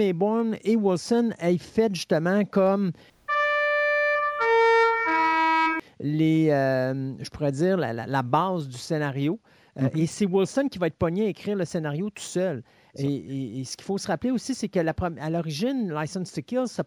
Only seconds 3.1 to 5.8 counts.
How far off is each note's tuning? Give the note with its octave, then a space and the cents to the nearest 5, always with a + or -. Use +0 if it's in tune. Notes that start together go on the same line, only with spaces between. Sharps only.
D5 +5
A#4 -35
E4 -40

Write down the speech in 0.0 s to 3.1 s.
Mayborn et Wilson aient fait justement comme